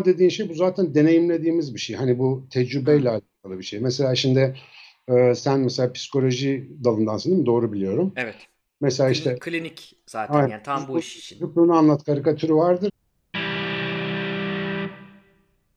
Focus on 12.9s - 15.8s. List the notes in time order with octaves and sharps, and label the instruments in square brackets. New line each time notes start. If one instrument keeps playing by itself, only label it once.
[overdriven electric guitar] E3 G3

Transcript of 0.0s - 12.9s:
dediğin şey bu zaten deneyimlediğimiz bir şey. Hani bu tecrübeyle alakalı bir şey. Mesela şimdi e, sen mesela psikoloji dalındansın değil mi? Doğru biliyorum. Evet. Mesela işte Klinik zaten Aynen. yani tam bu iş için. Çocukluğunu anlat karikatürü vardır